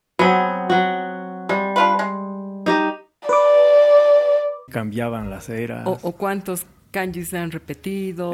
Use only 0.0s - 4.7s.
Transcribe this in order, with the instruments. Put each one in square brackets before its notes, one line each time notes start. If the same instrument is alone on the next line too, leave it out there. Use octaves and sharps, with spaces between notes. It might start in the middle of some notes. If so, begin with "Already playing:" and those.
[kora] F#3 C4 [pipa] B3 G#4
[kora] F#3 F#4
[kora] G3 [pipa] G#3
[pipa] D4 F4 B4
G#3
[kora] D#4 G4 D#5
[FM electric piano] B4 D6 [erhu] D5